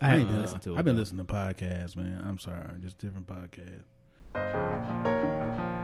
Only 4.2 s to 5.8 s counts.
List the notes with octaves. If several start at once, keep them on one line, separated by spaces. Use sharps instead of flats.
G1 C5 D#5
F2 C#3 F3
A#1
A#2 F3
D#2 A#4 C#5
D#3
A#1
F3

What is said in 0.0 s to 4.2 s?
I ain't Uh, listened to it. I've been listening to podcasts, man. I'm sorry, just different podcasts.